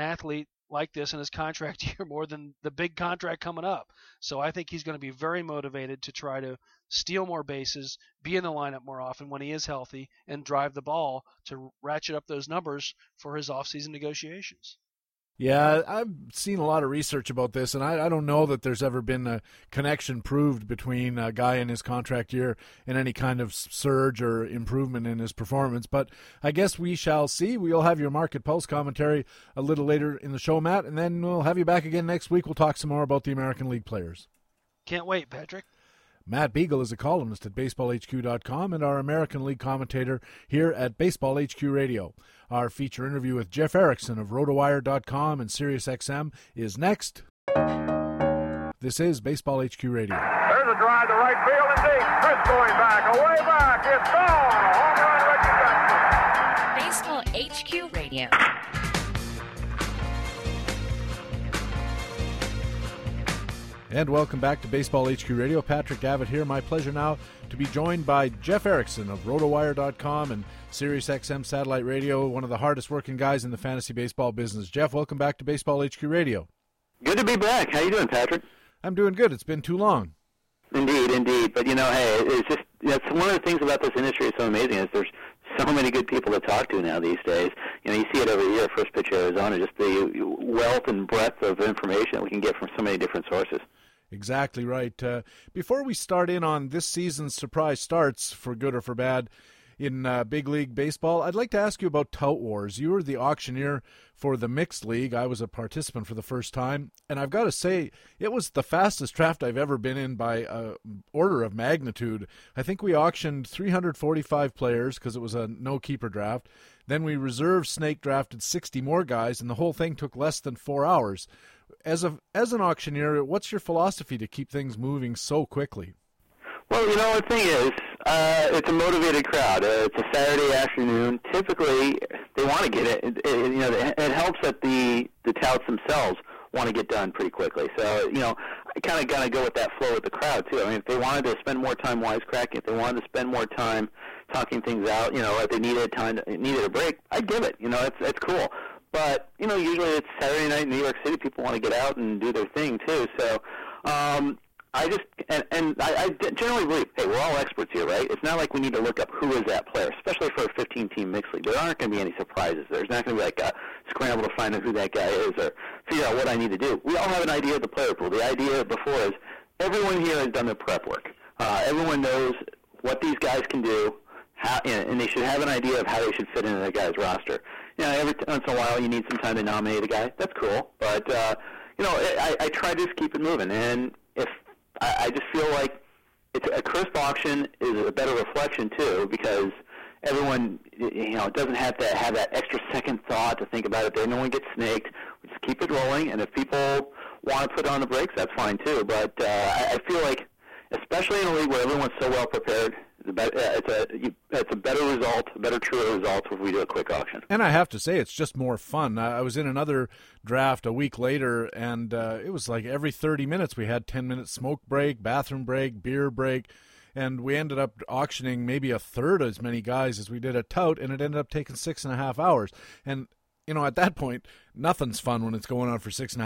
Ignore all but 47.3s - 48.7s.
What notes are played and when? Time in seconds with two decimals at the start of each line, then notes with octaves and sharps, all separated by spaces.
47.48 C#5
47.55 D#2 D#5
47.88 D#2 D#5
48.20 D#2 C#5